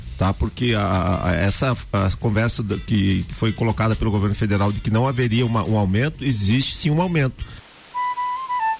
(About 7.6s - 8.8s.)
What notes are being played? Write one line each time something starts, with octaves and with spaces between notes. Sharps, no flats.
B5
B5
C6
B5
A5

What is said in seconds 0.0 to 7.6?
tá? Porque a, a, essa a conversa que foi colocada pelo governo federal de que não haveria uma, um aumento, existe sim um aumento,